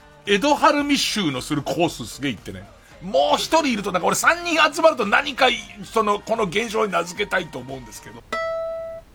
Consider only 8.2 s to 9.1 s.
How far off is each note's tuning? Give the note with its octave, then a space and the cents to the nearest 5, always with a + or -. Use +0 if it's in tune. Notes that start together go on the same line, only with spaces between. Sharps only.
E5 -5